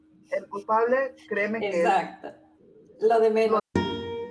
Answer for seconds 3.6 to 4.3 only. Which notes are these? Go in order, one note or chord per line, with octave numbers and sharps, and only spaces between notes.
A#4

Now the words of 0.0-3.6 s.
El culpable, créeme que Exacto. Lo de menos.